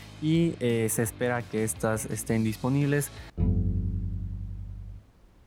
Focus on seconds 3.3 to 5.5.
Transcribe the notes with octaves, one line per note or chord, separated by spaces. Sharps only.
G1 F2